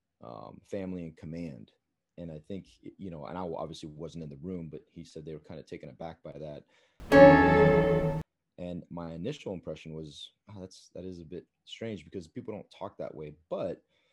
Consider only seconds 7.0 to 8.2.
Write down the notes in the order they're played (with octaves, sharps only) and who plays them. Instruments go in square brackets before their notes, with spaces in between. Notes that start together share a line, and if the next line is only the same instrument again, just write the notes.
[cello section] E2 D#3 F#3 [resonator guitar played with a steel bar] C#4 [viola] A4 [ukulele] C#5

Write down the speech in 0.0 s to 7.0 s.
um, family and command. And i think you know and i obviously wasn't in the room but he said they were kind of taken aback by that.